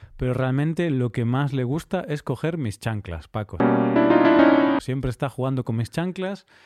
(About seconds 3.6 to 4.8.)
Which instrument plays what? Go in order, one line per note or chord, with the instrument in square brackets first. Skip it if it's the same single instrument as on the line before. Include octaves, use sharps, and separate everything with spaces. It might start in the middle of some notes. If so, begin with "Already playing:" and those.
Already playing: [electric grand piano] B2 G3 A#3 C#4
D4 E4
D#4 F4
D4 E4
C#4 D#4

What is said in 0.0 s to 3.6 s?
pero realmente lo que más le gusta es coger mis chanclas, Paco.